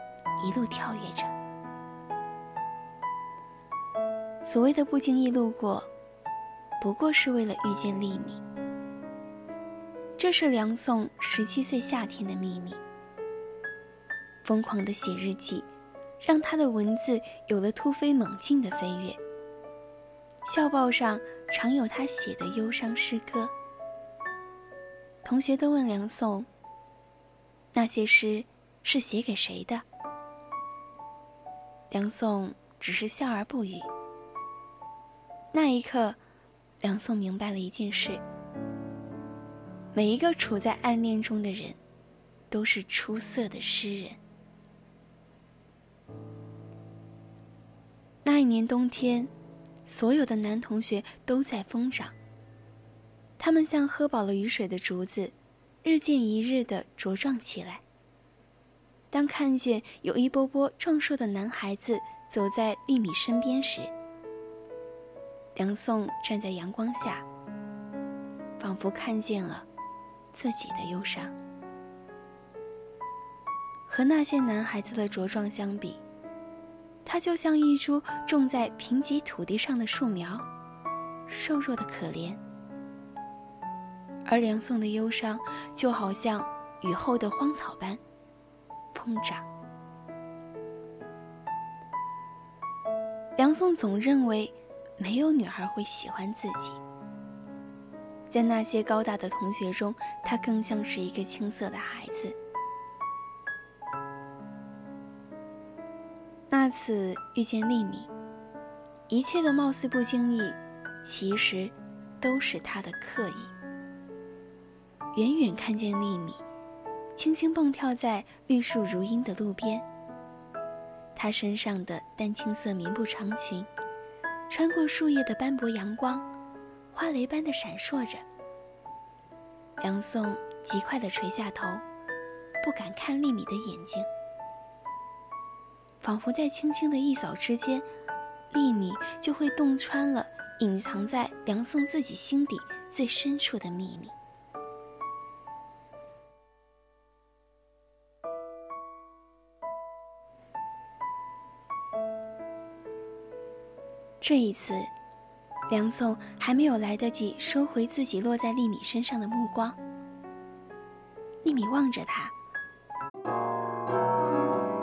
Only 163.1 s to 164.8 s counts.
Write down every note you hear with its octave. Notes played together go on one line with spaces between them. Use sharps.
G4
A#2 F3 G#3 F#4 G#4
B2 F#3 A3 G4 A4
D#4
D4
C#4 D#4
A2 E3 G3